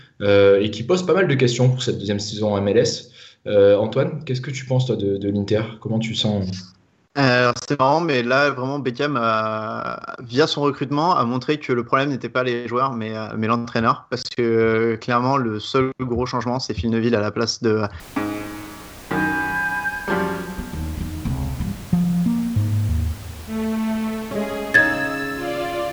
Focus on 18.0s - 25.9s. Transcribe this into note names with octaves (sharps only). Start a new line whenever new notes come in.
G#2
F#2 D#3 G#5 B5 G6
F#2 F3 G3
B3
D#2
E2 D#3
C#2 C3
G2 E3
F3
A#3
G#2
D#2
A3
G#3 C#4 G#4
C#3 D#4 E6 G#6 A6
F4 D5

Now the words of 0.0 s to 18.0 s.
euh, et qui pose pas mal de questions pour cette deuxième saison MLS. Euh, Antoine, qu'est-ce que tu penses, toi, de, de l'Inter? Comment tu sens? Alors c'est marrant, mais là vraiment Beckham, via son recrutement, a montré que le problème n'était pas les joueurs, mais, euh, mais l'entraîneur, parce que euh, clairement le seul gros changement, c'est Phil Neville à la place de